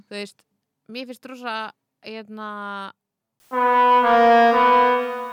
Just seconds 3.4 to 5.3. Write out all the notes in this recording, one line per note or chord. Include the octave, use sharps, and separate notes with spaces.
B3
A#3
B3